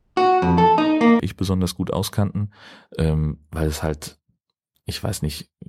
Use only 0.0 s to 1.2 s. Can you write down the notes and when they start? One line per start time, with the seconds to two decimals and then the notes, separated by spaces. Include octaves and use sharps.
0.17 F#4
0.42 F2
0.58 A4
0.78 D#4
1.01 A#3